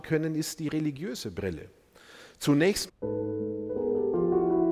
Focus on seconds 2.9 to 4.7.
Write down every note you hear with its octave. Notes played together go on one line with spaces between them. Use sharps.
G#2 A4 B4
G#3
B4
B3 G#4 A#4
G4 A4
F3 F4 G4
E4 F#4
E4 F#4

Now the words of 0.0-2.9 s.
können, ist die religiöse Brille. Zunächst